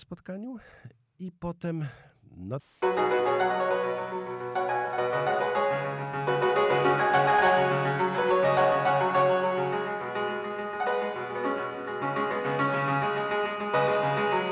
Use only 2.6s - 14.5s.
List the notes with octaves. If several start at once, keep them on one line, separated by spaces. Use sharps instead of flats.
F#3 F#4 B4
B2 D#4 G#4
B2 F#4 B4
B2 G#4 C#5
F#3 F#5
F#3 D#5
C#5
F#3 B4 D#5
B2
F#3
F#3
B2
B2
B2 C#5 F#5
B2 D#5 G#5
B2
F#5
B2 B4 D#5
C#3 B4 D#5
G#3 C#5 F#5
G#3 B4 D#5
G#3 G#4 C#5
C#3
C#3
C#3
C#3
C#3 F#4 B4
G#3 F#4 B4
G#3 G#4 C#5
C#3 F#4 B4
C#3 C#4 F#4
G#3 D#5 G#5
C#3 C#5 F#5
G#3 D#5 G#5
G#5
F#3 C#5 F#5
C#3
C#3
C#3
F#3
F#3 B4
F#3 C#5
C#3 D#5
C#3 C#5 F#5
C#3
C#3 C#5 F#5
F#3
C#3 C#5 F#5
F#3
F#3
C#3
G#3
G#3
B2
G#3
G#3
G#3
G#3
G#3
F#5
G#3 B4 D#5
G#3
B2
G#3
B3
G#3 C#4
B2
B2
G#3
C#3 C#4
G#3 C#4
G#3 B3
C#3 B3
C#3 C#4
C#3
C#3
G#3
G#3
G#3
G#3
G#3
C#3 B4 D#5
G#3
C#3
G#3
F#3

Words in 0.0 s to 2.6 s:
spotkaniu i potem, no